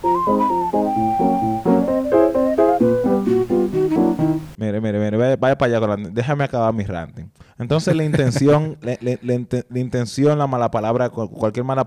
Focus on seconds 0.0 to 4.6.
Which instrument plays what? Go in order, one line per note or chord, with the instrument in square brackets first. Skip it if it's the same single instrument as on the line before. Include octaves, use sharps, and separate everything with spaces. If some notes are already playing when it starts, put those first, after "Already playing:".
[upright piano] F3 [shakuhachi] A#5
[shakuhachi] C6
[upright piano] G#3 C4 D#4 [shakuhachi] B5
[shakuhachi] B5
[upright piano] F3 [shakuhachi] A#5
[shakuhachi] A5
[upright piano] G#3 C4 D#4 [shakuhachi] G#5
[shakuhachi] G5
[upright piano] A2
F#3 A#3 C#4
A2
F#3 A#3 C#4
[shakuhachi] D5
[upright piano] C4 [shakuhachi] D#5
[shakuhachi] D5
[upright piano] E4 G#4 C5
[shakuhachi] C#5
[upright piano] C4 [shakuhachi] D5
[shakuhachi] D#5
[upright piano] E4 G#4 C5 [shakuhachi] E5
[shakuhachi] F5
[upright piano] A#2 [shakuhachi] B4
[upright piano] G3 B3
[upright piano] A#2 [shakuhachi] F#4
[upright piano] G3 B3 [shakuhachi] F4
[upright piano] D#3 [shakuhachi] F#4
[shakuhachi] D#4
[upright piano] F#3 A#3 D4 [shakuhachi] E4
[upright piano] D#3 [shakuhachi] E4